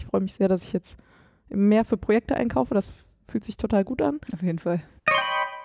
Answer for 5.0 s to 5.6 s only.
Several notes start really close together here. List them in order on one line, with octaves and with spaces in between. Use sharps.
D#5 C#5 C6 G5 B5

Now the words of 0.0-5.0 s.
Ich freue mich sehr, dass ich jetzt mehr für Projekte einkaufe. Das fühlt sich total gut an. Auf jeden Fall.